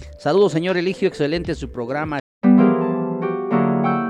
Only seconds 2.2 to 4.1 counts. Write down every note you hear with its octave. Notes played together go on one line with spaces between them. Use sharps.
G3 B3
E3 F3 G4 G#4 A#4
A5
F#4 G4
D3 F#3 A#3 E4 F#4 G#4
F#5 G5 C#6 E6 G6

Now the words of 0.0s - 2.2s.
Saludos, señor Eligio, excelente su programa.